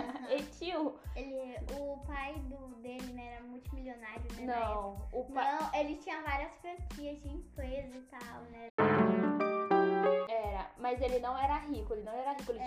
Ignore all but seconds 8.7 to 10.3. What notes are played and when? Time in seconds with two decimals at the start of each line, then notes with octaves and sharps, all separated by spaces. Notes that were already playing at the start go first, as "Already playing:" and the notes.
8.78 D2 G#2 D#4 A4
8.96 F#3 G3 A3
9.23 D4
9.40 G4 D#5 D6 D7
9.70 F#3 E4 G4 G5
10.03 G#4 C#5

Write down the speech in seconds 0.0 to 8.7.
e tio. Ele, o pai do, dele, né, era multimilionário, né? Não, o pai Não, ele tinha várias franquias de empresa e tal, né?